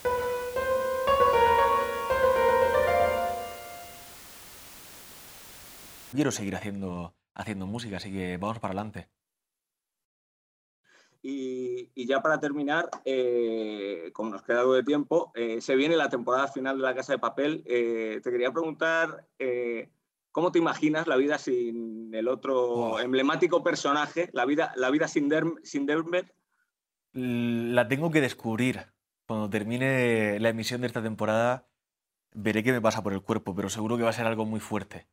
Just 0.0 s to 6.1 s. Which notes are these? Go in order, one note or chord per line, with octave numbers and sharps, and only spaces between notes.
B4
C5
C#5
B4
A#4
B4
C#5
C5
B4
A#4
B4
C5
D5
F5
F5